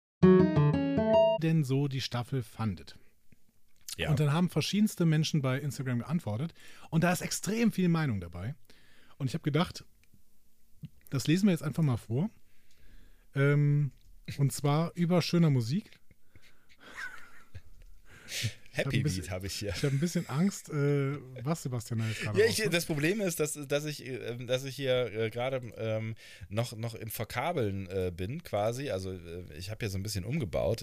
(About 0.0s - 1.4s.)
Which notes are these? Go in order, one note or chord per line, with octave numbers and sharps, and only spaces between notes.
F#3
D#4
D3
C#4
A3
A#5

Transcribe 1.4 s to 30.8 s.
denn so die Staffel fandet. Ja. Und dann haben verschiedenste Menschen bei Instagram geantwortet. Und da ist extrem viel Meinung dabei. Und ich habe gedacht, das lesen wir jetzt einfach mal vor. Ähm, Und zwar über schöner Musik. Happy Beat habe ich hier. Ich habe ein bisschen Angst, äh, was Sebastian da jetzt gerade Ja, ich, das Problem ist, dass, dass, ich, äh, dass ich hier äh, gerade ähm, noch, noch im Verkabeln äh, bin, quasi. Also äh, ich habe hier so ein bisschen umgebaut